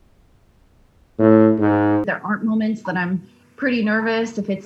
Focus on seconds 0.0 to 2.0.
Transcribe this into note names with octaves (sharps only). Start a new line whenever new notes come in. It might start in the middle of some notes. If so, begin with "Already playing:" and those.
A2
G#2